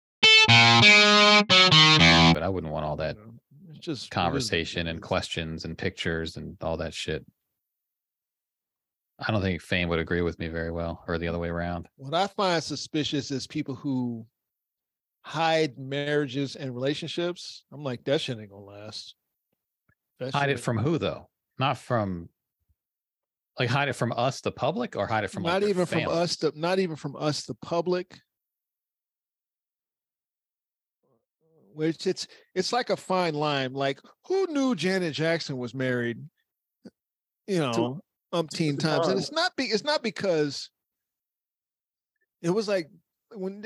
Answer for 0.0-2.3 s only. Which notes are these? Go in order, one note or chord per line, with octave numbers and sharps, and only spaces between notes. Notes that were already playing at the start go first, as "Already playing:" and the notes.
A4
A#2
G#3
F#3
D#3
E2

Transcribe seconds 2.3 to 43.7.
it. I wouldn't want all that You know, it's just it is what conversation and questions and pictures and all that shit. I don't think Fame would agree with me very well, or the other way around. What I find suspicious is people who hide marriages and relationships. I'm like, that shit ain't gonna last. That Hide it from who though? Not from like hide it from us, the public, or hide it from like, not even from us, the, not even from us, the public. Which it's it's like a fine line. Like, who knew Janet Jackson was married? You know, umpteen to times, and it's not be it's not because it was like when